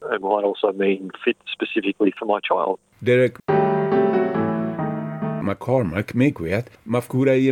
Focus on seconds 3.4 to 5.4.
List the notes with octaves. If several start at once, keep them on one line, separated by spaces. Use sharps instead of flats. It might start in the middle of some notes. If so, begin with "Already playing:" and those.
D#3 F#3 G3 A3 G4
C3 F#3 G3 A3 G4
F#3 F#4
A2 E3 F#3 A3 E4
D#3 A3 D#4
D#3 A3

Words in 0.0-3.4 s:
It might also mean fit specifically for my child. درک